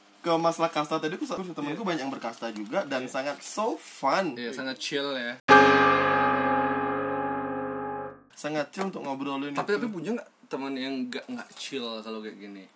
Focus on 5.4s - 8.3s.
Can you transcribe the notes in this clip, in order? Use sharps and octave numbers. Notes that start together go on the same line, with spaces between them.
G1 C4 C#4 G#4 D6 G6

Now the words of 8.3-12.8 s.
sangat chill untuk ngobrolin Tapi itu. tapi punya nggak teman yang nggak nggak chill kalau kayak gini?